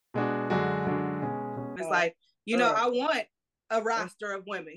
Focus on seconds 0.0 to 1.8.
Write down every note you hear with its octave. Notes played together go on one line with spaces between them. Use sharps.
B2 G#3 D4 F#4
F#2 D3 G#3 D4 F#4
F#2 D3 G#3 D4 F#4
B2 G#3 C#4
B2 G#3 C#4